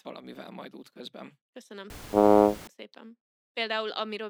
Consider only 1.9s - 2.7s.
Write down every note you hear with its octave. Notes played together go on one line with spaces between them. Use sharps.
G#2